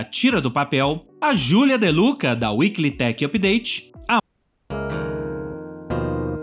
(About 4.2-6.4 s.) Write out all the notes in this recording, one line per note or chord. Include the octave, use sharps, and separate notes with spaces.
C#2 G#3 A#3 E5
F2 D#3
D#2 B2 D#3 F3 C5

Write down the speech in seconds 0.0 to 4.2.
Tira do Papel, a Júlia Deluca, da Weekly Tech Update, a